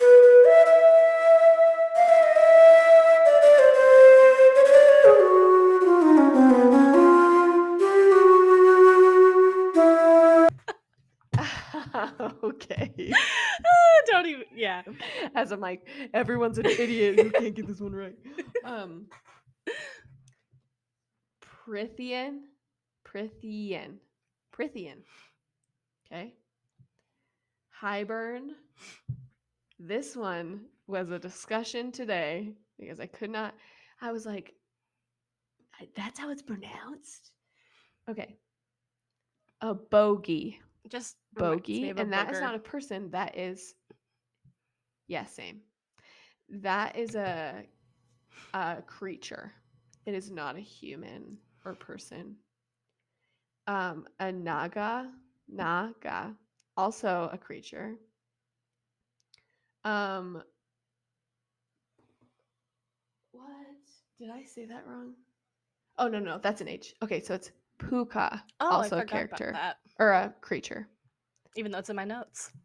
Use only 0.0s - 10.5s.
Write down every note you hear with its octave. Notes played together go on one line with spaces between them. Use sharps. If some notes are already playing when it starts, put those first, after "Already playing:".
B4
B4
E5
E5
F5
E5
D#5
E5
D5
D5
C5
C5
C#5
C#5
D5
C#5
G#4
F#4
F#4
F4
D#4
C#4
C4
B3
C#4
F4
G4
F#4
E4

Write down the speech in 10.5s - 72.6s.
okay. Don't even. Yeah. As I'm like, everyone's an idiot who can't get this one right. Um, Prythian, Prythian, Prythian. Okay. Hybern. This one was a discussion today because I could not. I was like, that's how it's pronounced. Okay. A bogey Just bogey, and that is not a person. That is, yeah, same. That is a a creature. It is not a human or person. Um, a naga, naga, also a creature. Um, what did I say that wrong? Oh no, no, that's an H. Okay, so it's puca, Oh, also a character or a creature. Even though it's in my notes.